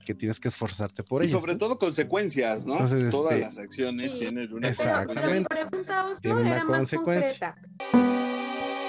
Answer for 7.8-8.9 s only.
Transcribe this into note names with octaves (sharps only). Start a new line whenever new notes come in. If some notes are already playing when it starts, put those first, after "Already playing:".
Already playing: C#4 G4 B4 D#5 G5
B3